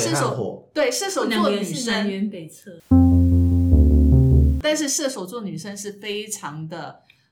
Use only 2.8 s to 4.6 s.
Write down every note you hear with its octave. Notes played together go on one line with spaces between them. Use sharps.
F2 C4
F2
F2
F2
D2
D2
C3
D2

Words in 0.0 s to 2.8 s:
水和射手火，对射手两座女个人是南生，辕北辙。